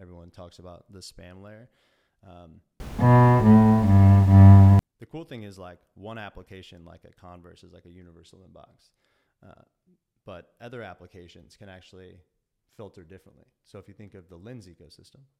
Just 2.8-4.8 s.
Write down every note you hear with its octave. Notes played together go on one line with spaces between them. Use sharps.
B2
A2
G2
G2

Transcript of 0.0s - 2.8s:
Everyone talks about the spam layer. Um,